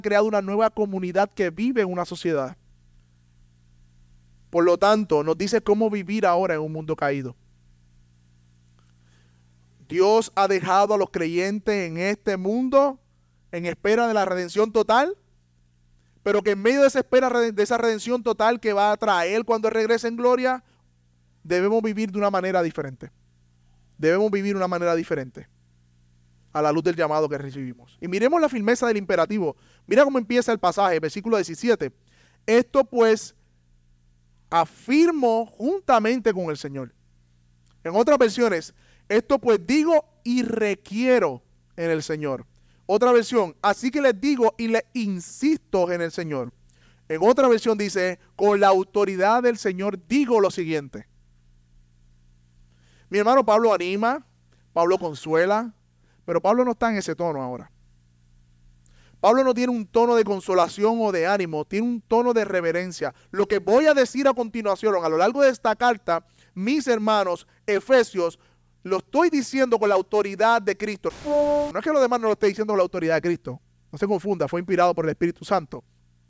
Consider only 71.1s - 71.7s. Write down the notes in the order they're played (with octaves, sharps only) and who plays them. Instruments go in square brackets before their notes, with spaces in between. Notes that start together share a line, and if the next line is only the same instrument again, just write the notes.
[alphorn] D4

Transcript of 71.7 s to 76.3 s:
No es que lo demás no lo esté diciendo con la autoridad de Cristo. No se confunda, fue inspirado por el Espíritu Santo.